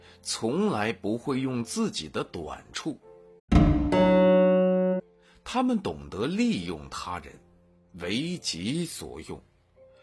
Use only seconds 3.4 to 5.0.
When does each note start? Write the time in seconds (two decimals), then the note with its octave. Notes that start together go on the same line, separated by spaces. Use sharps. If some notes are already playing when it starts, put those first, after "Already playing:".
3.52 D4 D#4
3.92 F#3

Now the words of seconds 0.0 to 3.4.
从来不会用自己的短处，